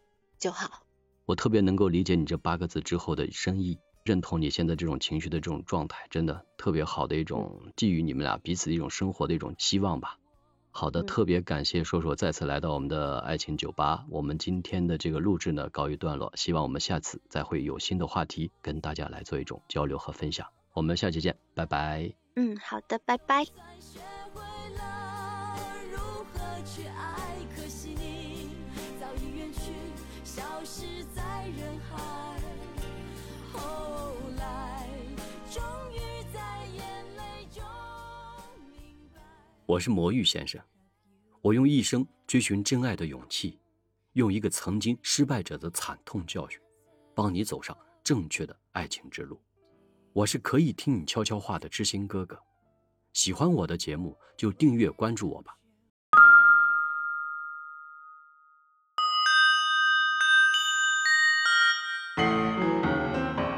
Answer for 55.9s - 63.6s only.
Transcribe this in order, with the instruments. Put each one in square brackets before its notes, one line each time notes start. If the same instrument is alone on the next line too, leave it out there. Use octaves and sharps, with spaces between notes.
[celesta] D#6 F6
[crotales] D#6
G6
G6
F#7
A#6
F6
[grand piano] A1 A3 F#5 D#6 C7 F#7
E3 F#3
D#2 C#3
C4
A#1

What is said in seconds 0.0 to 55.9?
就好。我特别能够理解你这八个字之后的深意，认同你现在这种情绪的这种状态，真的特别好的一种寄予你们俩彼此的一种生活的一种希望吧。好的，特别感谢硕硕再次来到我们的爱情酒吧。我们今天的这个录制呢告一段落，希望我们下次再会有新的话题跟大家来做一种交流和分享。我们下期见，拜拜。嗯，好的，拜拜。消失在人海。后来，终我是魔芋先生，我用一生追寻真爱的勇气，用一个曾经失败者的惨痛教训，帮你走上正确的爱情之路。我是可以听你悄悄话的知心哥哥。喜欢我的节目就订阅关注我吧。